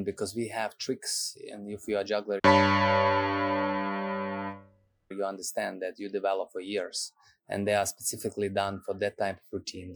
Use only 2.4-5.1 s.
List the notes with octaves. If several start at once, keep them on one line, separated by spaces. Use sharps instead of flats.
G2 C#5 A5 B5 B6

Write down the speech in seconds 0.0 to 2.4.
because we have tricks, and if you are a juggler,